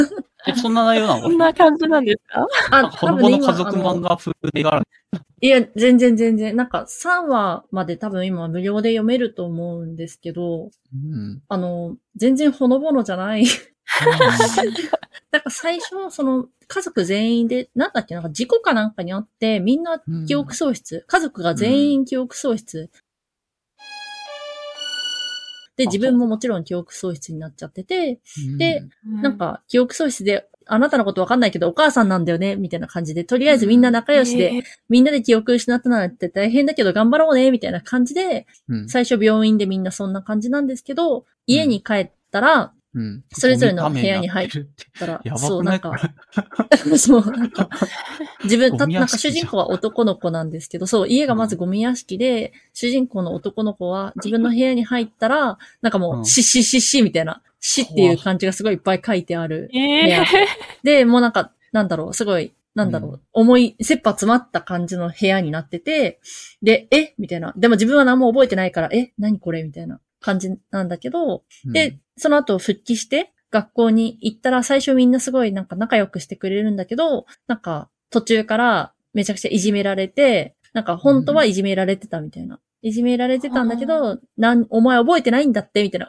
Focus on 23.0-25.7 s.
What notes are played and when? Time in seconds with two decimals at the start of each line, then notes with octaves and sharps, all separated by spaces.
23.81 G#5
24.28 D5
24.76 F#6